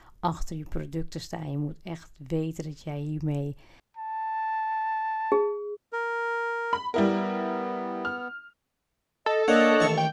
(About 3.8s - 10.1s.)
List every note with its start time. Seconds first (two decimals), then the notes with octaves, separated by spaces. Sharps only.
3.97 A5
5.32 G#4
5.93 A#4
6.73 B5
6.94 G3 B3 E4 A#4
8.05 F6
9.26 A4 D#5
9.48 A#3 D4 C#5 D#5 F#5
9.80 A1 D#2 C#6
9.98 G5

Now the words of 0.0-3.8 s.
achter je producten staan. Je moet echt weten dat jij hiermee